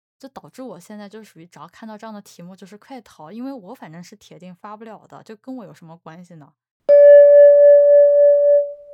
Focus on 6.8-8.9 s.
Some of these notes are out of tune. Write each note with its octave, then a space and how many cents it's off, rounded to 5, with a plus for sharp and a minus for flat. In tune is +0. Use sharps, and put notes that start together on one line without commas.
D5 -30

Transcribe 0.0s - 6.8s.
就导致我现在就属于只要看到这样的题目就是快逃，因为我反正是铁定发不了的，就跟我有什么关系呢？